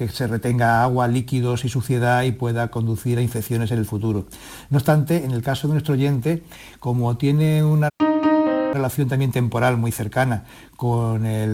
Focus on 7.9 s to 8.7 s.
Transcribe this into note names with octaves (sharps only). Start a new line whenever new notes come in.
D#4
D#4
C4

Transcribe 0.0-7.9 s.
que se retenga agua, líquidos y suciedad y pueda conducir a infecciones en el futuro. No obstante, en el caso de nuestro oyente, como tiene una